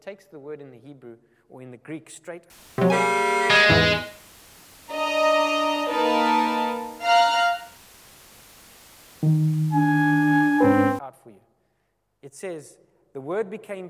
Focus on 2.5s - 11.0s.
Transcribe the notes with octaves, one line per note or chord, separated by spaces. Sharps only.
C3 F#3
G3 A#3 G#4 G#5
G#3
E2 G#2 E3
D4 D#5 A#5
A#3 D#4 A#4 B4 A5
F5 A#5 F6 F#6
D#3
D4 G#5
G#2 C4 C#4 B4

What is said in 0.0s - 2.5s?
takes the word in the Hebrew or in the Greek straight